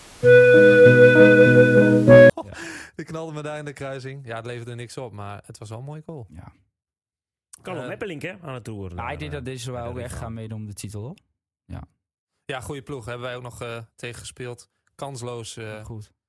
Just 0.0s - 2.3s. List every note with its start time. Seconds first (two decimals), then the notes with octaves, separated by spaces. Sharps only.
0.23 B2 B4
0.54 G#3 D#4
0.85 B2
1.15 G#3 D#4
1.47 B2
1.77 G#3 D#4
2.07 B2 C#5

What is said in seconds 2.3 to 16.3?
Die knalde me daar in de kruising. Ja, het leverde niks op, maar het was wel een mooie goal. ja. Carlo Eh, Meppelink hè, aan het toeren. Maar ik denk dat deze wel ook echt gaan meedoen om de titel. Hoor. Ja, goede ploeg. Hebben wij ook nog eh, tegen gespeeld. Kansloos, eh, Goed.